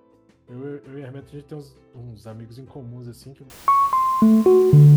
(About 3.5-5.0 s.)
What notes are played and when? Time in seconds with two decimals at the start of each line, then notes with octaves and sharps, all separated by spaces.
3.68 C#6
3.93 C6
4.22 A3
4.46 F#4
4.73 D3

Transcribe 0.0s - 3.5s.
Eu, eu e a Hermeto, a gente tem uns, uns, amigos em comuns, assim, que